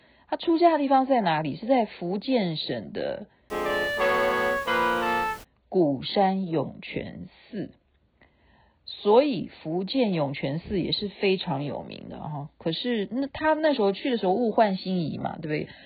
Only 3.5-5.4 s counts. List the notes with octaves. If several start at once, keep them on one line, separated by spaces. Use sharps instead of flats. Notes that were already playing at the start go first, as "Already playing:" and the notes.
Already playing: D3 F3 G#3 C4
D5
A2 F#3 B3 C#5
C#5
A#2 F3 A#3 B4
A4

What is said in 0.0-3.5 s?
他出家的地方在哪里？是在福建省的